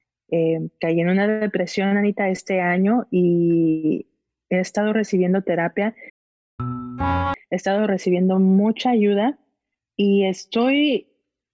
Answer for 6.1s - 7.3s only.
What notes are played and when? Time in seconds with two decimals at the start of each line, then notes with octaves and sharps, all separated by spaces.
6.60 B2 E6
7.00 F2 C#4 G#5 B5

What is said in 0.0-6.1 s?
Eh, caí en una depresión, Anita, este año y he estado recibiendo terapia,